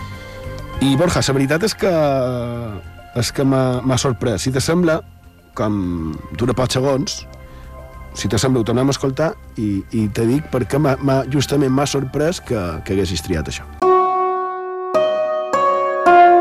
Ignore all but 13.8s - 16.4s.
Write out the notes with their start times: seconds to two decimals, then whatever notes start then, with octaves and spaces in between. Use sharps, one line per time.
13.82 F#4
14.94 D#5
15.53 C#5
16.06 F4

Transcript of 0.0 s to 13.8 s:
I, Borja, la veritat és que, és que m'ha sorprès. Si te sembla, com dura pocs segons, si te sembla, ho tornem a escoltar i, i te dic perquè m'ha, m'ha, justament m'ha sorprès que, que haguessis triat això.